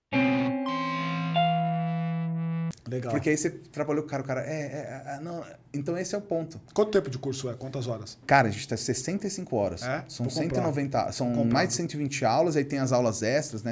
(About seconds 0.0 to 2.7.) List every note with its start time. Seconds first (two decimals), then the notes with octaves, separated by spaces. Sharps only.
0.13 C#2 B2 C4 C#4
0.66 E3 C6
1.36 F5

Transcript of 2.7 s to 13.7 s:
Legal. Porque aí você trabalhou com o cara, o cara, é, é, é, não. Então esse é o ponto. Quanto tempo de curso é? Quantas horas? Cara, a gente tá 65 horas. É? São Vou comprar. 190, são mais de 120 aulas, aí tem as aulas extras, né?